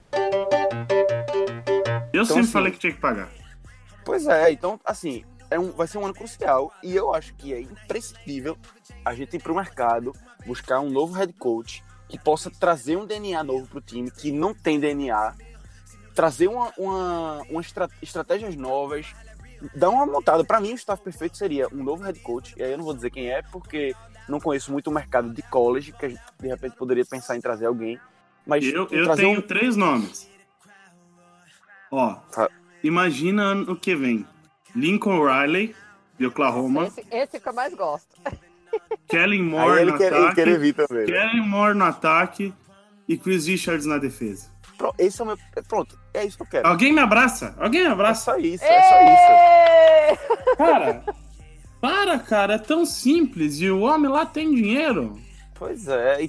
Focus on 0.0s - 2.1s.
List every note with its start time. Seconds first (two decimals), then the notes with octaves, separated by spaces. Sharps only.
0.13 D4 G4
0.32 G3
0.51 D4 G4
0.71 A#2
0.90 G3 D4
1.09 A#2
1.28 D4
1.33 G3
1.47 A#2
1.67 G3 D4
1.85 A#2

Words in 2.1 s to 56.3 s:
eu então, sempre assim, falei que tinha que pagar. Pois é, então, assim, é um, vai ser um ano crucial e eu acho que é imprescindível a gente ir para o mercado buscar um novo head coach que possa trazer um DNA novo para o time que não tem DNA, trazer uma, uma, uma estra estratégias novas, dar uma montada. Para mim, o staff perfeito seria um novo head coach, e aí eu não vou dizer quem é, porque não conheço muito o mercado de college, que a gente de repente poderia pensar em trazer alguém. Mas eu, eu tenho um... três nomes. Ó, imagina ano que vem. Lincoln Riley, de Oklahoma. Esse, esse que eu mais gosto. Kellen Moore no quer, ataque. Vir também, né? Kellen Moore no ataque e Chris Richards na defesa. Pronto, esse é o meu. Pronto, é isso que eu quero. Alguém me abraça? Alguém me abraça? É só isso, é só isso. Cara, para, cara, é tão simples e o homem lá tem dinheiro. Pois é, e